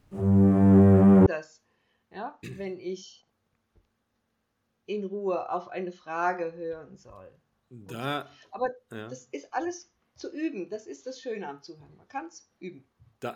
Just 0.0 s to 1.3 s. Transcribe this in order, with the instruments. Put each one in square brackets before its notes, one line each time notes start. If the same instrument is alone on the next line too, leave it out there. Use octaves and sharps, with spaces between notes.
[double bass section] G2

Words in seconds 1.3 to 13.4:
das, ja, wenn ich in Ruhe auf eine Frage hören soll? Da, aber ja. das ist alles zu üben. Das ist das Schöne am Zuhören. Man kann es üben. Da,